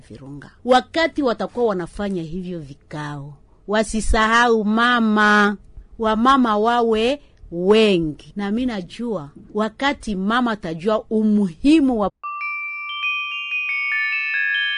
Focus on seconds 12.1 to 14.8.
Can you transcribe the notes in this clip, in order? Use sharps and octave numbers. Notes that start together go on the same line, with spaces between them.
D6
D7
G7
D#7
F7
D#7
C#7
A6
E7
G#6
G7